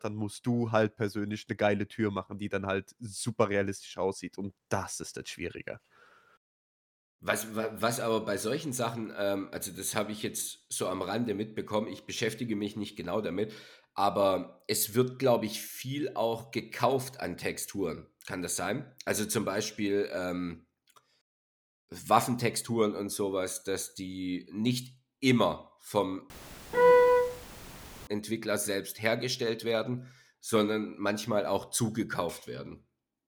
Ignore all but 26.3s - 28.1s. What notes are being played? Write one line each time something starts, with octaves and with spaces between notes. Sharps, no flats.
B4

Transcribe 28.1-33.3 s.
Entwickler selbst hergestellt werden, sondern manchmal auch zugekauft werden.